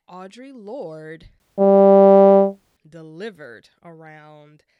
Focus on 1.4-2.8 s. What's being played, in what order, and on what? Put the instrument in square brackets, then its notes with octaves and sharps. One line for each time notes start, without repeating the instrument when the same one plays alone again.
[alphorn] G3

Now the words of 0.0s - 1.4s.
Audre Lorde